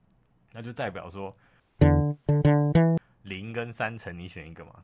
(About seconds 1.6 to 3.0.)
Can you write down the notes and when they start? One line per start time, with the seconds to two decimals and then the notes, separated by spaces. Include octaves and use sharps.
1.81 E2 D3
2.29 D3
2.45 D3
2.75 E3